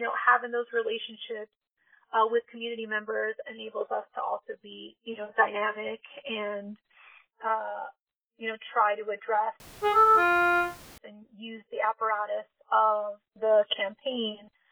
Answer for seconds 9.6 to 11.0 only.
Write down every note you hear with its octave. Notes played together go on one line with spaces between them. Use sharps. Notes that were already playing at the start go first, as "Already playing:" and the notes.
G#4
A4
A4
F4